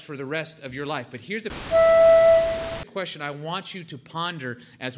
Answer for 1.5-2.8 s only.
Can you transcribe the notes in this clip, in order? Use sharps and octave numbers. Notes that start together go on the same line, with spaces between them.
E5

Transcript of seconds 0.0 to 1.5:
for the rest of your life. But here's the